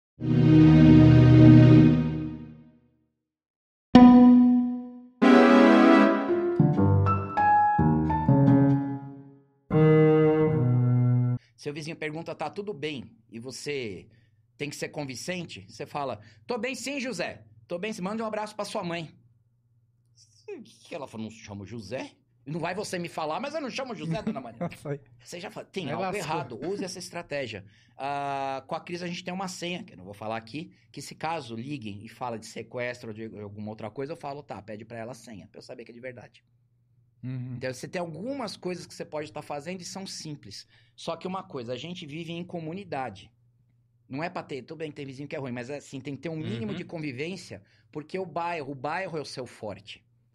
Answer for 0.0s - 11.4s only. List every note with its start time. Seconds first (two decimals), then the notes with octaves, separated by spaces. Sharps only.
0.17 D#2 B2 D#4
3.95 B3
5.22 G#3 B3 C#4 E4 G4 E5
6.28 F4
6.59 D3
6.77 G2
7.06 E6
7.37 G#5
7.79 D#2
8.10 A5
8.28 C#3
8.47 C#3
9.71 D#3
10.51 B2